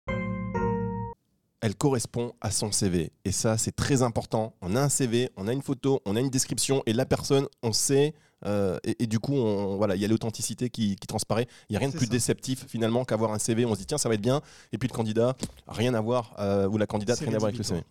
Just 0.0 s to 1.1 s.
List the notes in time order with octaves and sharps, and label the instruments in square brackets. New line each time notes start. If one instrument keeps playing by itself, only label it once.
[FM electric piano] A#1 A2 F#3 C5 C6
A#1 A2 F#3 A#4 A#5